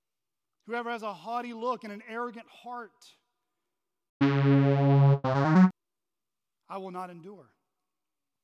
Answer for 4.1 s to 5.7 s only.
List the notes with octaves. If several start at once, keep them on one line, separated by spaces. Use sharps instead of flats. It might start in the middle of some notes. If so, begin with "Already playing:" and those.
C#3
C3
C#3
D#3
F#3